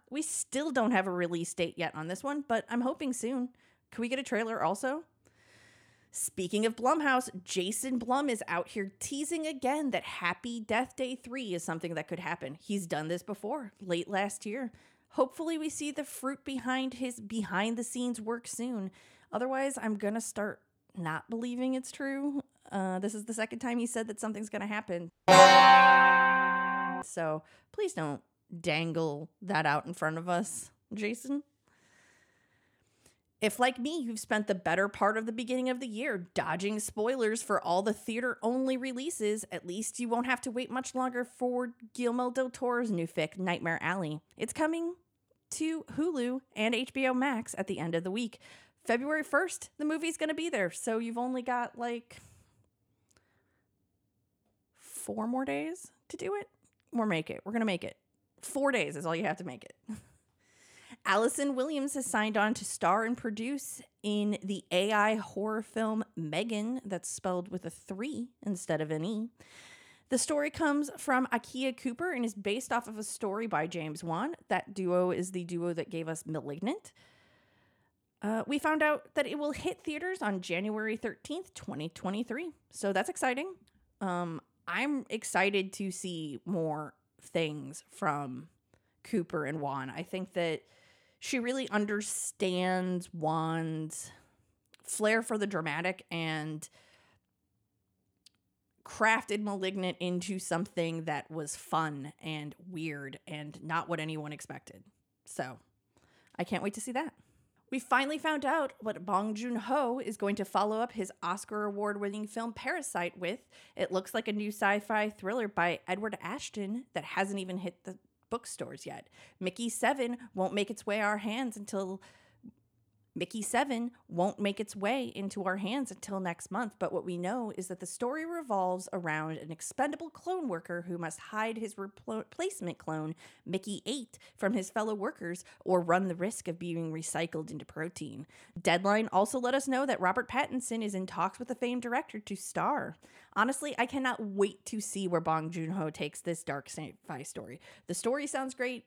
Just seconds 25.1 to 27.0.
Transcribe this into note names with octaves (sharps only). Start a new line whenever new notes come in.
F#3 C4